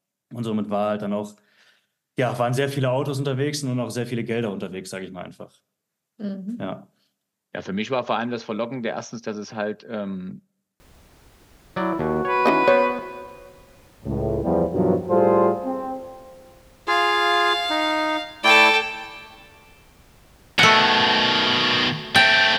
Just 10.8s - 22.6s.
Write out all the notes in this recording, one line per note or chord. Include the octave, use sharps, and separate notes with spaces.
F#3 E4 D5
D#2 F#4
B4 C#5
E3 C#4 D#4
B3 C5 C#5
C#2 A2
E2 F3 G3
G2 B2 D#3 F3 F#3
A2 G3 F4 G#4 A4 C5
C4
F4 G#4 F5
D#4
A3 E4 A4 D5 G5
B2 D#3 A3 F#5
A3 C4 G5